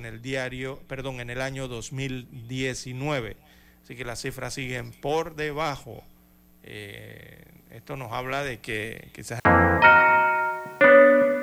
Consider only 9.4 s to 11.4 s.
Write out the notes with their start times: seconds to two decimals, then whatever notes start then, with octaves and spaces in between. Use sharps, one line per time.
9.45 F2 E3 A#3
9.82 F#4 D#5 A#5 F6
10.81 B3 D4 C#5